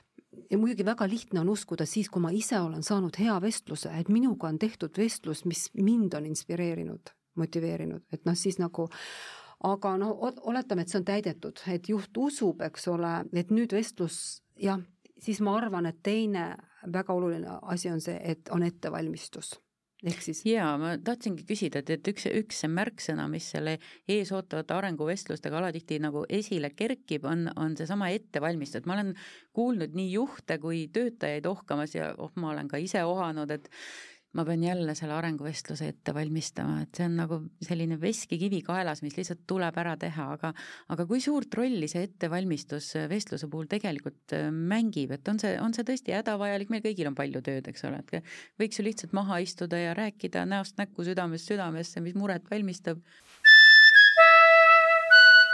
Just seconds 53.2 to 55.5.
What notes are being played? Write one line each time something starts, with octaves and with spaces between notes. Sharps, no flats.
A6
G#6
E5
F#6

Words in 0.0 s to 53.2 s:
ja muidugi väga lihtne on uskuda siis, kui ma ise olen saanud hea vestluse, et minuga on tehtud vestlus, mis mind on inspireerinud, motiveerinud, et noh, siis nagu aga no oletame, et see on täidetud, et juht usub, eks ole, et nüüd vestlus jah, siis ma arvan, et teine väga oluline asi on see, et on ettevalmistus ehk siis? jaa, ma tahtsingi küsida, et, et üks, üks märksõna, mis selle eesootavate arenguvestlustega alatihti nagu esile kerkib, on, on seesama ettevalmistus, et ma olen kuulnud nii juhte kui töötajaid ohkamas ja oh, ma olen ka ise ohanud, et ma pean jälle selle arenguvestluse ette valmistama, et see on nagu selline veskikivi kaelas, mis lihtsalt tuleb ära teha, aga aga kui suurt rolli see ettevalmistus vestluse puhul tegelikult äh, mängib, et on see, on see tõesti hädavajalik, meil kõigil on palju tööd, eks ole, et võiks ju lihtsalt maha istuda ja rääkida näost näkku, südamest südamesse, mis muret valmistab,